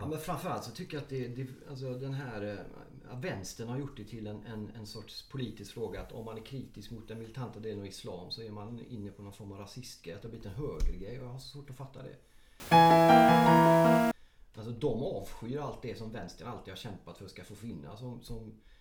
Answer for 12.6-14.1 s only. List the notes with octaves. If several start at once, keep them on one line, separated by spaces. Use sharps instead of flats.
E3 G#5
E4 G#5
A#3 G5
E3 G#5
E3 A#5
E4
A#3